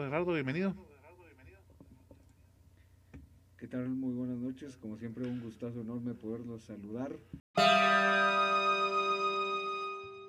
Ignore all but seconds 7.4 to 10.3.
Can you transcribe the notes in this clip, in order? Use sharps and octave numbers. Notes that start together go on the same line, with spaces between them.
G3 E5 F5 D#6